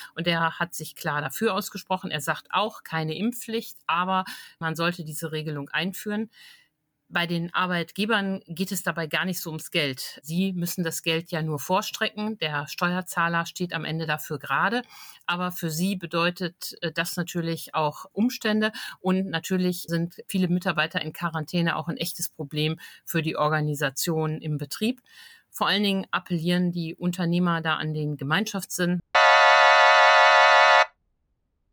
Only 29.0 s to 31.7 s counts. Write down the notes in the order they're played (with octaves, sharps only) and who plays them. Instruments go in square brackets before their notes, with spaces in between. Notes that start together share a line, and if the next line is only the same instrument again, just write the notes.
[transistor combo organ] C#5 D#5 F5 F#5 A5 B5